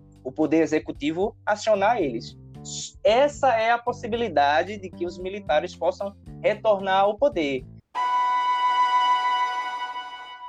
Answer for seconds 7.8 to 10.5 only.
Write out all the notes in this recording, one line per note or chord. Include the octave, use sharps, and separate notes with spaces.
F#5 B5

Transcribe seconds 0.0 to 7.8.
o poder executivo, acionar eles. Essa é a possibilidade de que os militares possam retornar ao poder.